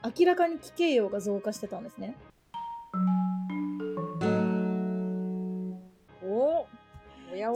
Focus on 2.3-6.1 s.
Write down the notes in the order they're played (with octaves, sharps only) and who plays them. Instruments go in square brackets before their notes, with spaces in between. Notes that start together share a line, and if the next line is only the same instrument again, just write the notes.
[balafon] A#5
F#3
G#5
D4
A4
E3
[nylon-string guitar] F#3 A3 D#4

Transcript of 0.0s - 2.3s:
明らかに奇形葉が増加してたんですね。